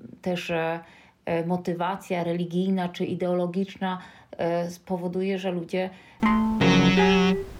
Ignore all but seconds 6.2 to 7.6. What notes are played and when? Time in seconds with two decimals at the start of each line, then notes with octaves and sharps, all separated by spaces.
6.23 A3 C6
6.61 C#3 F3 F#3 A#4
6.97 G4 G#5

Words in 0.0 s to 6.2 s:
też motywacja religijna czy ideologiczna spowoduje, że ludzie